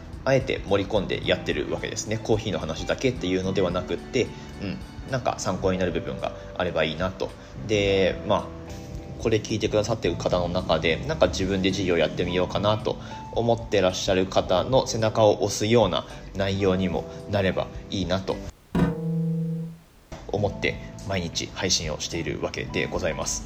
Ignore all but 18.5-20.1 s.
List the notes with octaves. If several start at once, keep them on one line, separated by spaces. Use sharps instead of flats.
D#3 E3